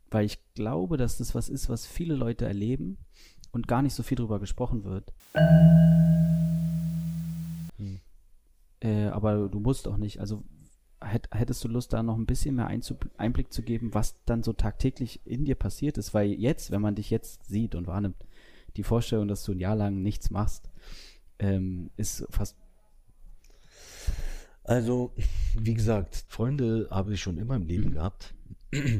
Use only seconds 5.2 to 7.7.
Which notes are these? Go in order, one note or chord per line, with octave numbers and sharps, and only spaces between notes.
D#2 D#3 E3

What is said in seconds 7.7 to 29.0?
Hm. Äh, aber du musst auch nicht. Also hättest du Lust, da noch ein bisschen mehr Einblick zu geben, was dann so tagtäglich in dir passiert ist? Weil jetzt, wenn man dich jetzt sieht und wahrnimmt, die Vorstellung, dass du ein Jahr lang nichts machst, ähm, ist fast. Also, wie gesagt, Freunde habe ich schon immer im Leben gehabt